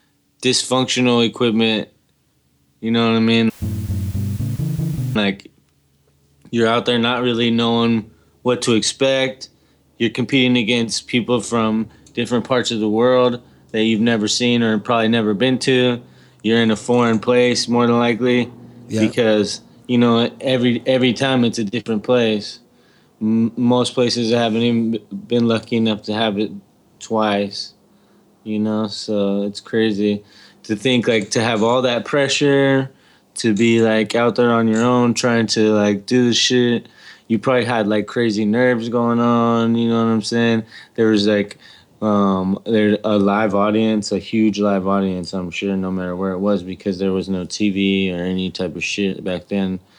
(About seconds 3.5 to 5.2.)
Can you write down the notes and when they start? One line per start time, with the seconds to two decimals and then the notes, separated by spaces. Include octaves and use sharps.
3.62 F#2 A2
3.89 F#2 A2
4.14 G2 B2
4.39 A2 C#3
4.59 C#3 E3
4.78 C#3 E3
4.93 E3
4.97 B2 D3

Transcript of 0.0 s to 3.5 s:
dysfunctional equipment. You know what I mean?